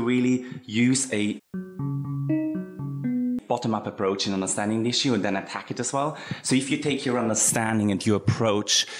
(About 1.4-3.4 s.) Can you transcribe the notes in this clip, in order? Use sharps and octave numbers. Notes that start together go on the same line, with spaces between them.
F#3
C#3
C#3
D#4
F#3
C#3
B3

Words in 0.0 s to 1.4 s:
really use a